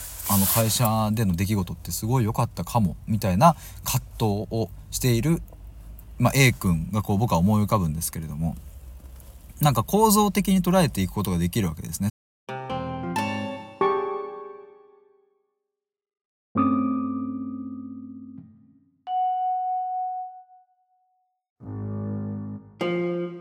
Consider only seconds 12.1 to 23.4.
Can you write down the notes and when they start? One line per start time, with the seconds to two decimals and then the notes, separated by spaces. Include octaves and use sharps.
12.49 C3
12.70 E1 C4
13.03 F3
13.16 G#2 C#5 A5
13.81 G4 G#4 A5 C#6 D6
16.55 G2 A3 C4 C#4 D6 D#6
19.07 F#5
21.62 G#1
22.81 F3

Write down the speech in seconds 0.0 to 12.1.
あの会社での出来事ってすごい良かったかもみたいな葛藤をしている、まあ、A 君がこう僕は思い浮かぶんですけれども なんか構造的に捉えていくことができるわけですね。